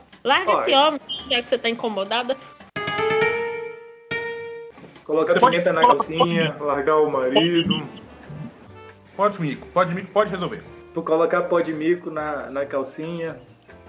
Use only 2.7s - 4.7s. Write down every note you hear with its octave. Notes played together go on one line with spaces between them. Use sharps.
G#4
G#4
A4
A4
A#4
A#4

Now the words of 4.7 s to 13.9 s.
Colocar Você pode- pimenta na calcinha, largar o marido. Pode, mico. Pode, mico, pode resolver. Tu colocar pó de mico na, na calcinha.